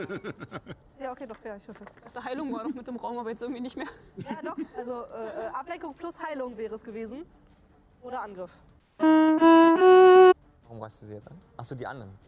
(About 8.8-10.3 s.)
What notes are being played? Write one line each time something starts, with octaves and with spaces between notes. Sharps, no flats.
D#4
E4
F#4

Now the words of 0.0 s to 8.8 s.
Ja, okay, doch, ja, ich würfel. Die Heilung war noch mit im Raum, aber jetzt irgendwie nicht mehr. Ja, doch. Also äh, äh, Ablenkung plus Heilung wäre es gewesen. Oder Angriff.